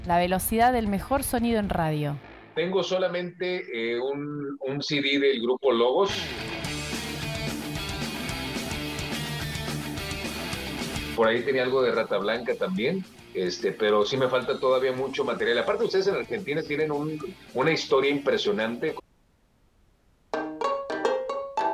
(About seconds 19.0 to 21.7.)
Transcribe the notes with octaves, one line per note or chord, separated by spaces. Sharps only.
D#3
A#4 C#5
D#3 G3
A#4 C5
C#5
E3 G3 A5